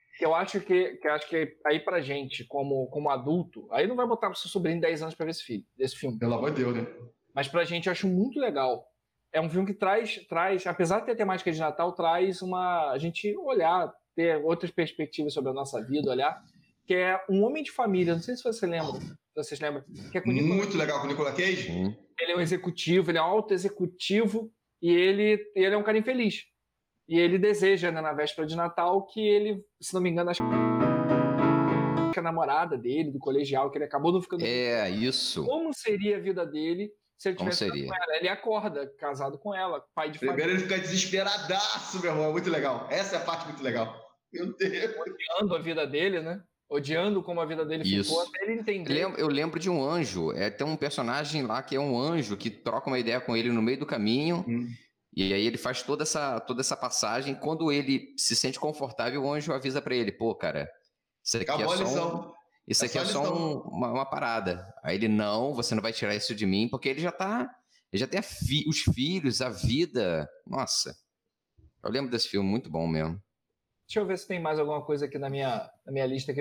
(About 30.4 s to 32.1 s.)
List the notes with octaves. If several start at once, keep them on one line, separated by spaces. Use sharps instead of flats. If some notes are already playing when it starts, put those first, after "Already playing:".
Already playing: B2 A3 E4
B2 A3 E4
C#3 E3 B3 D#4
C#3 E3 B3 D#4
C#3 E3 A3 E4
C#3 E3 A3 E4
E4